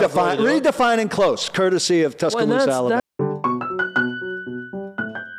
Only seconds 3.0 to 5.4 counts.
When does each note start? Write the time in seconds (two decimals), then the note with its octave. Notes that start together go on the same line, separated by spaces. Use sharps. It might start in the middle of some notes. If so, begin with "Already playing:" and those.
3.19 D3 G3
3.44 B2 C#6
3.61 E6
3.70 F#3
3.79 F#6
3.96 B2 F#6
4.21 F#3
4.46 B2
4.73 G3
4.98 A2 F#6
5.15 G6